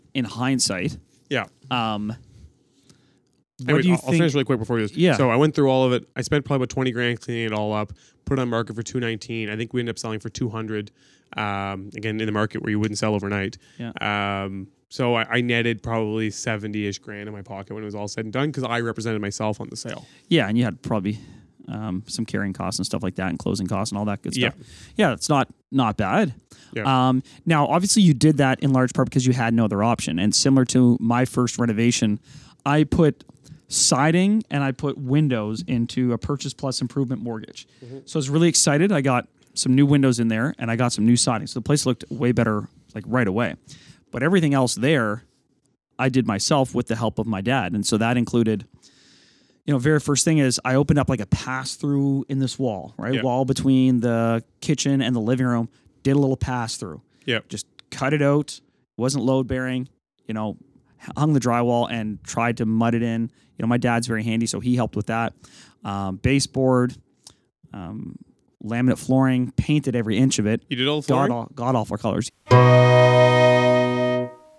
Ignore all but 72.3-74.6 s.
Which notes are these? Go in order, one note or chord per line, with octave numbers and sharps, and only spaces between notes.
B2 D#4 D#5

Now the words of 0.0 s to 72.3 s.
in hindsight, Yeah. um, what Anyways, do you I'll, I'll finish really quick before you. Yeah. So I went through all of it. I spent probably about twenty grand cleaning it all up. Put it on market for two nineteen. I think we ended up selling for two hundred. Um, again, in the market where you wouldn't sell overnight. Yeah. Um, so I, I netted probably seventy ish grand in my pocket when it was all said and done because I represented myself on the sale. Yeah, and you had probably um, some carrying costs and stuff like that, and closing costs and all that good Yeah. stuff. Yeah, it's not not bad. Yeah. Um, now, obviously, you did that in large part because you had no other option, and similar to my first renovation, I put siding and I put windows into a purchase plus improvement mortgage. Mm-hmm. So I was really excited. I got some new windows in there, and I got some new siding, so the place looked way better like right away. But everything else there, I did myself with the help of my dad, and so that included you know, very first thing is I opened up like a pass through in this wall, right? Yeah. Wall between the kitchen and the living room. Did a little pass through. Yeah. Just cut it out. Wasn't load bearing. You know, hung the drywall and tried to mud it in. You know, my dad's very handy, so he helped with that. Um, baseboard, um, laminate flooring, painted every inch of it You did all the god, flooring. god awful colors.